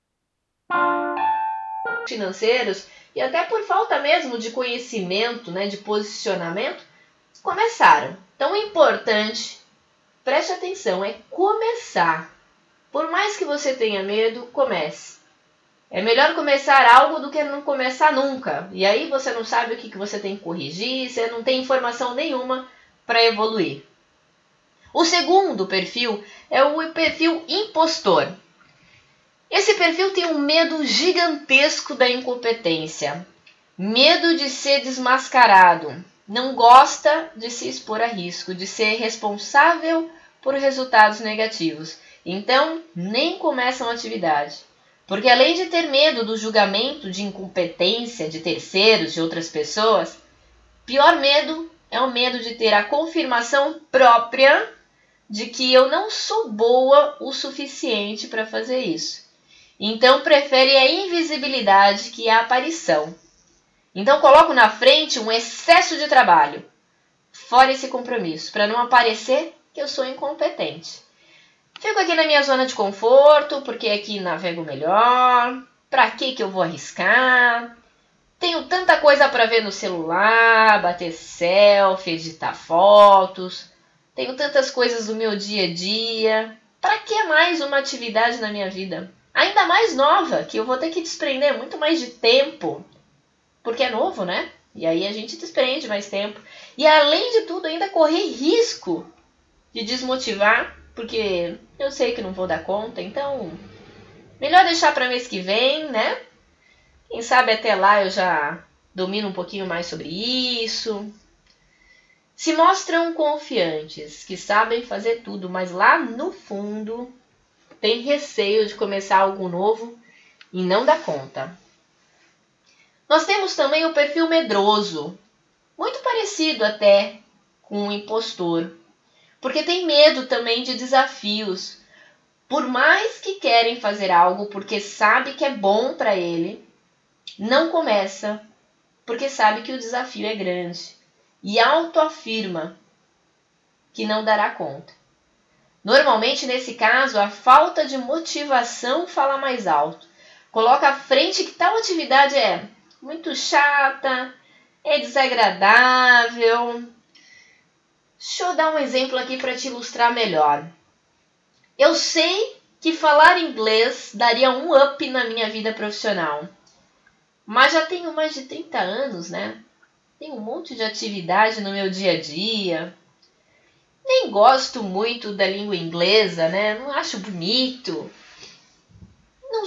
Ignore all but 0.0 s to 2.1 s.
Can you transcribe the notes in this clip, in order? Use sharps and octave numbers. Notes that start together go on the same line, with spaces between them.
D4 F4
G5 A5
A#4